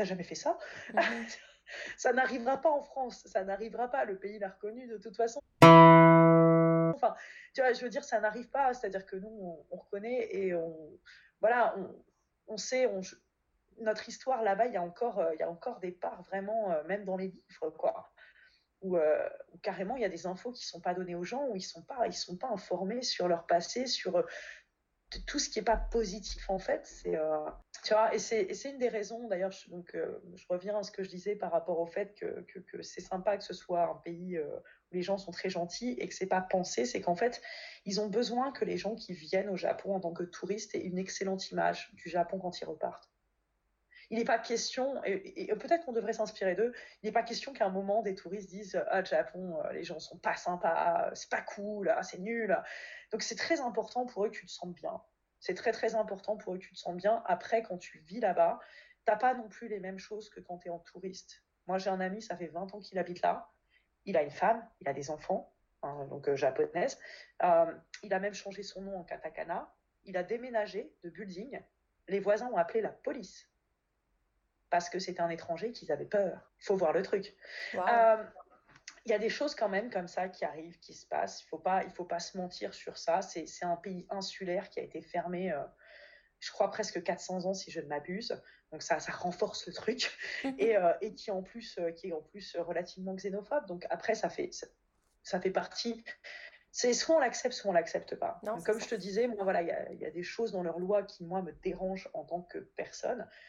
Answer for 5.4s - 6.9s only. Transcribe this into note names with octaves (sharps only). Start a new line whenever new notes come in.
E3